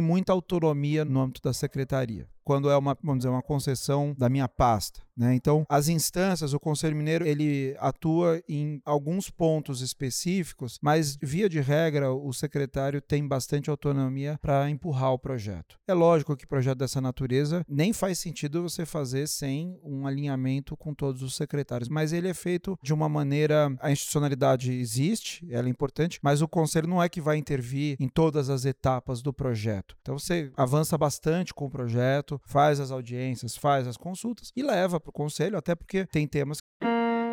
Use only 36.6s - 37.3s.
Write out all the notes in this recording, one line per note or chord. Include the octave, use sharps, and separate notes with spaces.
A#3